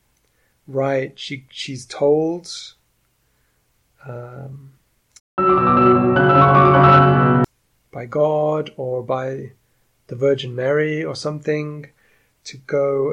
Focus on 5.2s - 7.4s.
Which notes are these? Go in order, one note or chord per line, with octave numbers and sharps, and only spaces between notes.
F#3 E6
D6
B2 E6
D6
F#3 E6
F#3
C#3 F#6
E6
C#3
C#6
F#3 D6
D6
C#3 F#6
E6
F#3 F#6
B2